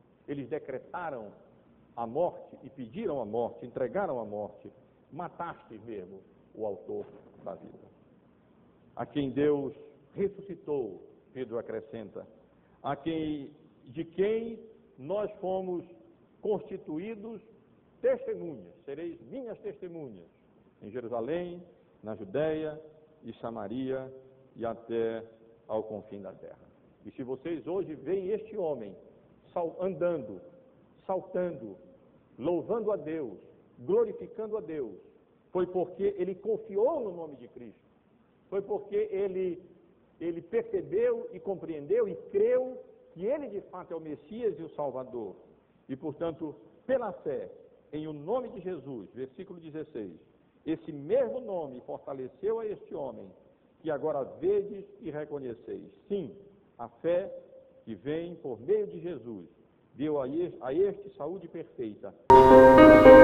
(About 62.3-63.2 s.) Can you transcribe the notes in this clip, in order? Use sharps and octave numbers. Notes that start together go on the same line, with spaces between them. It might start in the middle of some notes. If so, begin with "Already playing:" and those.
Already playing: C3 A#5
C4
D#4
C4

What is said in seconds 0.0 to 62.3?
Eles decretaram a morte e pediram a morte, entregaram a morte, mataste mesmo o autor da vida. A quem Deus ressuscitou, Pedro acrescenta, a quem de quem nós fomos constituídos testemunhas, sereis minhas testemunhas em Jerusalém, na Judéia e Samaria e até ao confim da terra. E se vocês hoje veem este homem andando saltando, louvando a Deus, glorificando a Deus, foi porque ele confiou no nome de Cristo. Foi porque ele, ele percebeu e compreendeu e creu que ele de fato é o Messias e o Salvador. E, portanto, pela fé em o nome de Jesus, versículo 16, esse mesmo nome fortaleceu a este homem, que agora vedes e reconheceis. Sim, a fé que vem por meio de Jesus deu a este, saúde perfeita